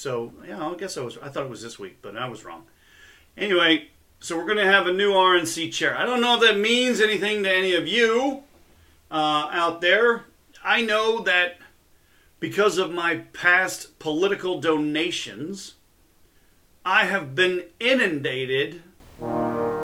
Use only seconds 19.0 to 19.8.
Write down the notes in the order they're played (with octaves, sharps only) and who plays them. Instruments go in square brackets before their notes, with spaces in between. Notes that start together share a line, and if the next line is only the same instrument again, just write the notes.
[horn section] G2 A#2 [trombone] D#3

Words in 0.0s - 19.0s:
So, yeah, I guess I was. I thought it was this week, but I was wrong. Anyway, so we're going to have a new RNC chair. I don't know if that means anything to any of you uh, out there. I know that because of my past political donations, I have been inundated